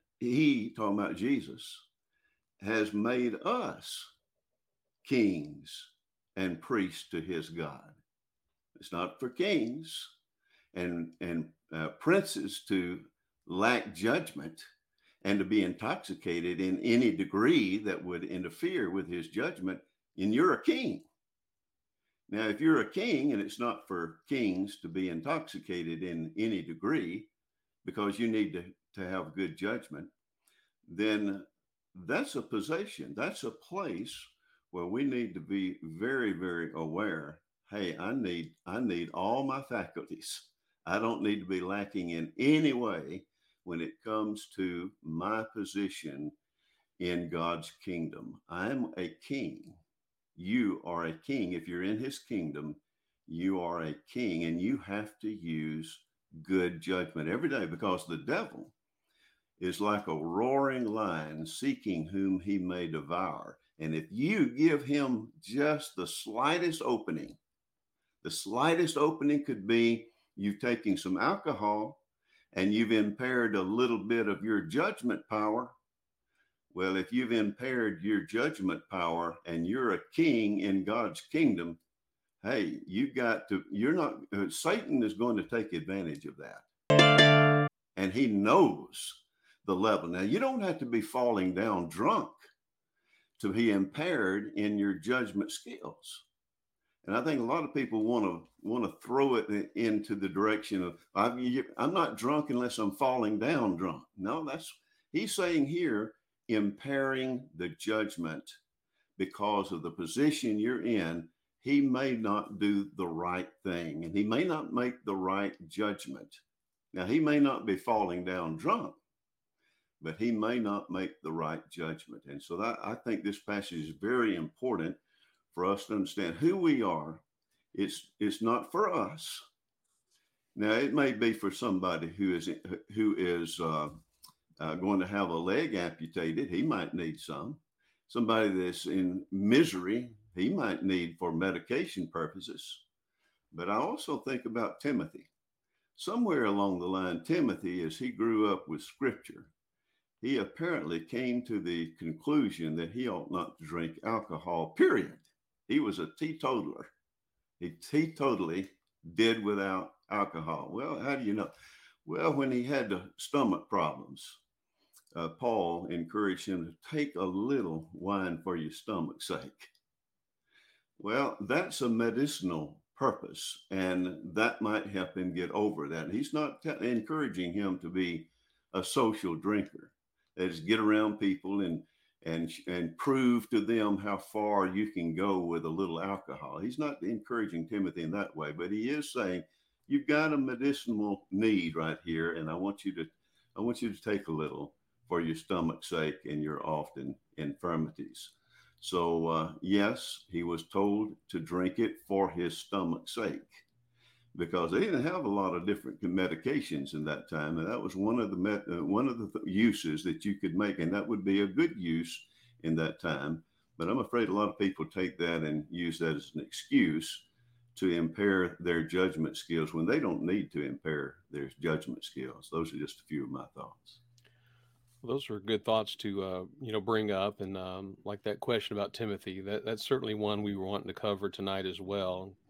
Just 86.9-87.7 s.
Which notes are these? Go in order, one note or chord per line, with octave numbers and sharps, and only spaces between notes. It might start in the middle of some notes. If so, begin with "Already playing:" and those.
Already playing: D3 A3 C5
D5 F5
D3 A3 D5 F5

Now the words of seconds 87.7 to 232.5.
And he knows the level. Now, you don't have to be falling down drunk to be impaired in your judgment skills. And I think a lot of people want to want to throw it into the direction of I'm not drunk unless I'm falling down drunk. No, that's he's saying here impairing the judgment because of the position you're in. He may not do the right thing, and he may not make the right judgment. Now he may not be falling down drunk, but he may not make the right judgment. And so that, I think this passage is very important for us to understand who we are. It's it's not for us. Now it may be for somebody who is who is uh, uh, going to have a leg amputated. He might need some. Somebody that's in misery, he might need for medication purposes. But I also think about Timothy. Somewhere along the line, Timothy, as he grew up with Scripture, he apparently came to the conclusion that he ought not to drink alcohol. Period. He was a teetotaler. He teetotally did without alcohol. Well, how do you know? Well, when he had the stomach problems, uh, Paul encouraged him to take a little wine for your stomach's sake. Well, that's a medicinal purpose, and that might help him get over that. He's not t- encouraging him to be a social drinker. That is, get around people and and and prove to them how far you can go with a little alcohol. He's not encouraging Timothy in that way, but he is saying you've got a medicinal need right here, and I want you to I want you to take a little for your stomach's sake and your often infirmities. So uh, yes, he was told to drink it for his stomach's sake because they didn't have a lot of different medications in that time, and that was one of the uh, one of the th- uses that you could make, and that would be a good use in that time. But I'm afraid a lot of people take that and use that as an excuse to impair their judgment skills when they don't need to impair their judgment skills. Those are just a few of my thoughts. Those are good thoughts to uh, you know bring up, and um, like that question about Timothy, that that's certainly one we were wanting to cover tonight as well.